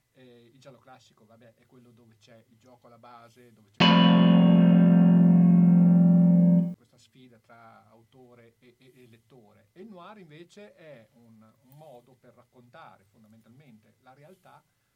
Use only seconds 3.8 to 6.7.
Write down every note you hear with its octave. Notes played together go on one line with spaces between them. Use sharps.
F3 G3 A3 A#3 C4 B5